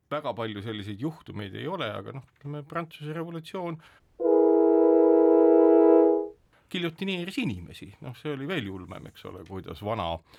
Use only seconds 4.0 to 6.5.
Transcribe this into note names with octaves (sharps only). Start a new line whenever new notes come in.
E4 G#4 A#4 B4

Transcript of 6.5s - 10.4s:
giljotineeris inimesi, noh, see oli veel julmem, eks ole, kuidas vana